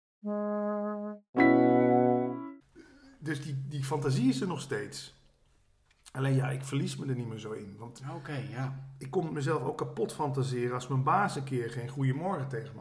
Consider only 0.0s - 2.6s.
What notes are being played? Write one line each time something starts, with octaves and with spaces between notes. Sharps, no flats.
G#3
B2 C#4 E4 F#5 B6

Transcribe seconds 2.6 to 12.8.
Dus die, die fantasie is er nog steeds. Alleen ja, ik verlies me er niet meer zo in. Want ja. ik kon mezelf ook kapot fantaseren als mijn baas een keer geen goeiemorgen tegen me